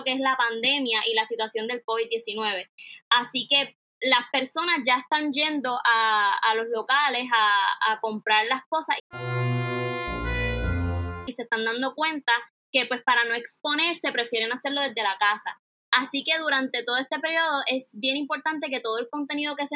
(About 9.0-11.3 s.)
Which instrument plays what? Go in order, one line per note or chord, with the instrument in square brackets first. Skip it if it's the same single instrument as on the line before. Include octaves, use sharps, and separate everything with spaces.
[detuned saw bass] B2 [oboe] F4
[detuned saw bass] A#1
[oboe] B4
[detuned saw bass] F2 [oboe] F4